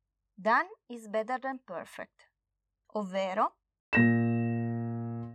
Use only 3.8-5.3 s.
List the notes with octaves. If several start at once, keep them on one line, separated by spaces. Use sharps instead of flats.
A#2 A#6 E7